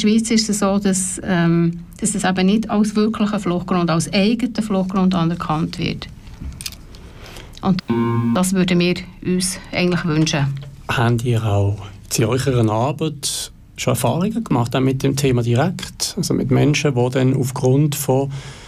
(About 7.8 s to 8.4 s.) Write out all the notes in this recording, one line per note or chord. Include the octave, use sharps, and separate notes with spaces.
A#2